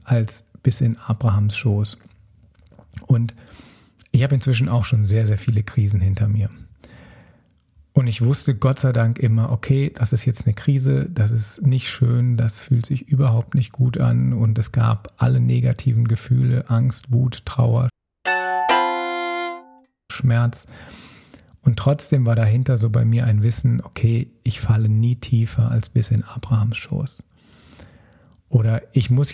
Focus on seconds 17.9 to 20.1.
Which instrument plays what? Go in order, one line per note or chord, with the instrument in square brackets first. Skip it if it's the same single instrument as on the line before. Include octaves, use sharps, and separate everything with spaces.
[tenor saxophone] F#3 [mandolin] F#5 A5
[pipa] C4 B5 [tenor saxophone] F4